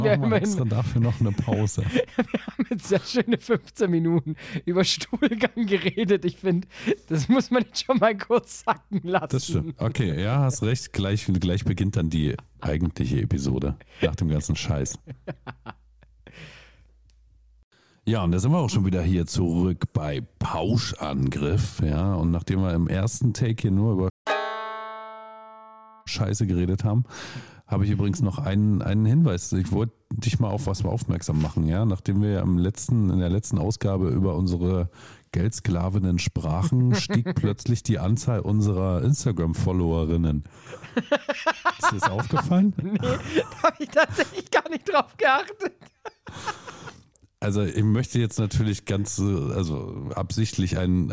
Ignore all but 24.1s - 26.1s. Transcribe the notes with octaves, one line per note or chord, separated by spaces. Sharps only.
A3 G#4 D#5 G5